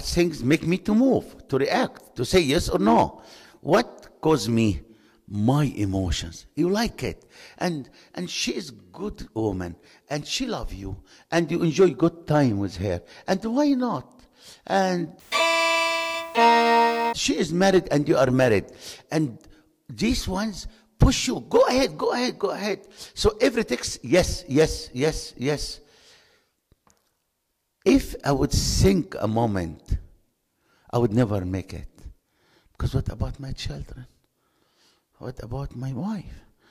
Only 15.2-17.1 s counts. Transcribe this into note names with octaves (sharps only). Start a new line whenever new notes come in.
E4 D6
A#3 D#4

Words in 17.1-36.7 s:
she is married and you are married. And these ones push you. Go ahead go ahead go ahead. So every text yes yes yes yes. If i would think a moment i would never make it. Because what about my children? What about my wife